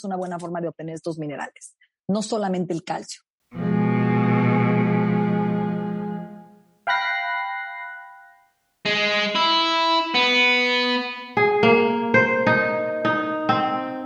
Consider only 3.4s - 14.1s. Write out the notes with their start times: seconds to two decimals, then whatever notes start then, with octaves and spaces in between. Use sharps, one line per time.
3.56 B2 F3 G#3
6.87 F5 G5 B5 F#6 A#6 C7
8.86 G#3
9.35 E4
10.14 B3
11.37 G#4
11.63 A#3
12.14 C5
12.47 D#4
13.05 D#4
13.49 C4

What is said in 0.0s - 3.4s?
una buena forma de obtener estos minerales. No solamente el calcio.